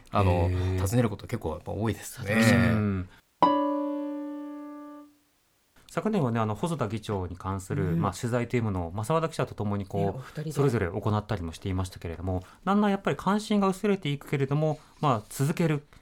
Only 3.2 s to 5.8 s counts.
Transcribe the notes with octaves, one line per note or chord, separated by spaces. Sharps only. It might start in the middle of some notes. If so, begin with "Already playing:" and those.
D4 C#5 B5